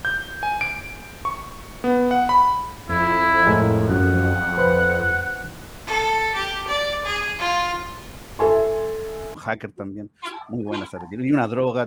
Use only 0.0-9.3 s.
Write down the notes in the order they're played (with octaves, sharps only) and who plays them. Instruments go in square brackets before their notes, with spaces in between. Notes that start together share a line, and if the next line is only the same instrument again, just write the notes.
[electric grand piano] G6
G#5
D7
C#6
B3
F#5
B5
[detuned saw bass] F2 [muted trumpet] E4
[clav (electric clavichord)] A2 G#3 A#4
[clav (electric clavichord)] F#2 [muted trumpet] F#5
[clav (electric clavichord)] B4 C5
[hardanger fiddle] A4
G4
D5
G#4
F4
[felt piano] A4 E5 G#5 C6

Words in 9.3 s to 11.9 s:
hacker también, muy buena esa película. Y una droga